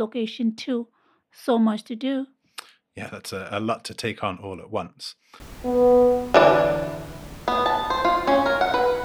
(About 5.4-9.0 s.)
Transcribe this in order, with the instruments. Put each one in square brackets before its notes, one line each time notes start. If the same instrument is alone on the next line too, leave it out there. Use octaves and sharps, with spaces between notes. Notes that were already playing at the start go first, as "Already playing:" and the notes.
[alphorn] B3
[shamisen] D3 E3 D4
[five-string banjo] B3
A5
C5
F4
C#4
A#4
F#5
B4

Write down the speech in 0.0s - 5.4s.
location too. So much to do. Yeah, that's a, a lot to take on all at once.